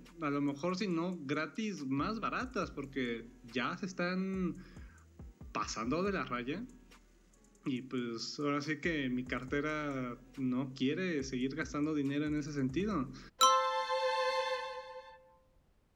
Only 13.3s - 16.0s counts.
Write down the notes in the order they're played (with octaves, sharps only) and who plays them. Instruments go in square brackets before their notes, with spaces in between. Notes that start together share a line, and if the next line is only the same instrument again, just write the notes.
[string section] C5 A5 [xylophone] C6 E6